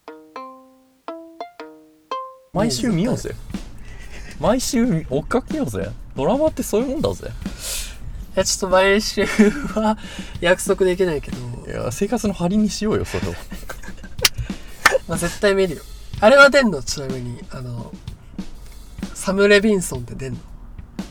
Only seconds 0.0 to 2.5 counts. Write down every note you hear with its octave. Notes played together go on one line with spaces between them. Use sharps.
D#3
C4
E4
F5
D#3
C5